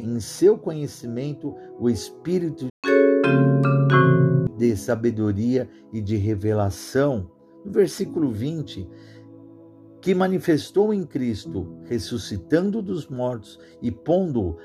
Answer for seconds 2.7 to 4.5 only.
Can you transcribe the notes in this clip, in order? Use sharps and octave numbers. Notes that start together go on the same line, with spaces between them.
C#4 F#4 G#4 A4 C#5
C#3 F3 A3 C4 F4 G4
C#3 D6
A2 C3 E3 C4 F#4